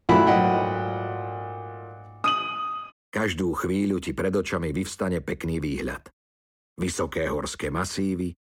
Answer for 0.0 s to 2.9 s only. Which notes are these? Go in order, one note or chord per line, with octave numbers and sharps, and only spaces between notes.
A#1 F#2 A#2 A3 E4 F#4 B5
G#2 F#3 D#5 F#5 G5
D#6 D#7 F#7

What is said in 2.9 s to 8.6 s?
každú chvíľu ti pred očami vyvstane pekný výhľad. Vysoké horské masívy,